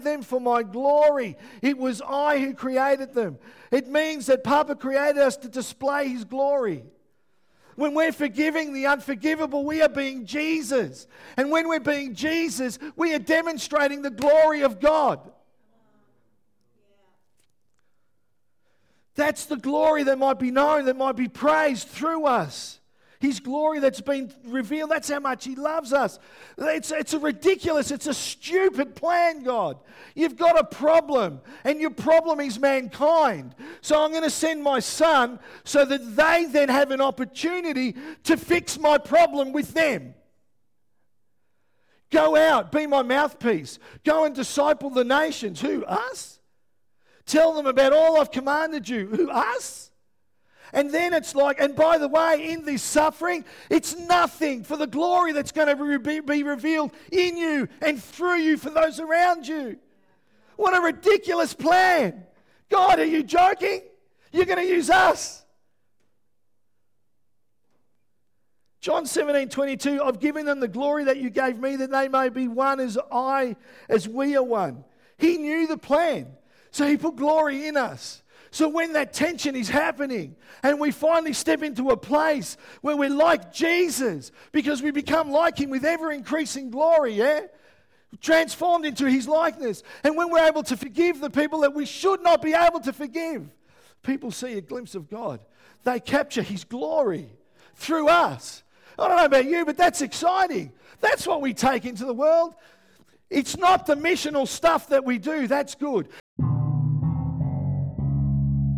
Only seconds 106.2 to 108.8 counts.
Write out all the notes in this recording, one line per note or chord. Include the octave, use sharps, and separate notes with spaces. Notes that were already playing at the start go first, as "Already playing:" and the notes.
A#2 D3 E3 B3
E1 D#3 E3 C4
F#1 C3
C#2